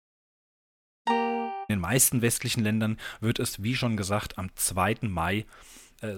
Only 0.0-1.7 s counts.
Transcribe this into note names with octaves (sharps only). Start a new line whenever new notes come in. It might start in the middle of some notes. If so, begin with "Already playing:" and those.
A#3 G4 A#5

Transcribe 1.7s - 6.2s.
den meisten westlichen Ländern wird es, wie schon gesagt, am 2. Mai äh,